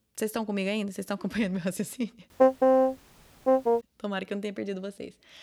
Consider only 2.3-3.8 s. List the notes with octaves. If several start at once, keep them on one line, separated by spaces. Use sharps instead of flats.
C4
C4
C4
A#3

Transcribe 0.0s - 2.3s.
Vocês estão comigo ainda? Vocês estão acompanhando meu raciocínio?